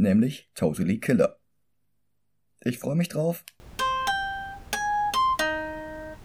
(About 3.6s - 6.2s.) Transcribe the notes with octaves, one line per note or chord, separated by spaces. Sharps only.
C5
G5
G#5
C6
D#4